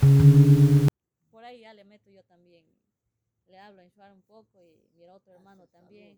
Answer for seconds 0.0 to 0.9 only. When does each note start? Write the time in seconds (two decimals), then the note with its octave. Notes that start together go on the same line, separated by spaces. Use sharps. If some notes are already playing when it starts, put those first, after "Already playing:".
0.03 C#3
0.20 D3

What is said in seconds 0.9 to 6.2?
Por ahí ya le meto yo también, le hablo en Shuar un poco y mi otro hermano Hace también.